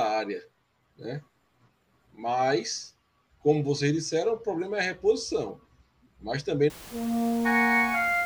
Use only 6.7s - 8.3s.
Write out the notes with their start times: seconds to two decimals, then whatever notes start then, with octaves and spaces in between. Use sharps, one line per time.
6.92 A#3
7.45 F#5 G#5 A#5 C#6
7.94 F5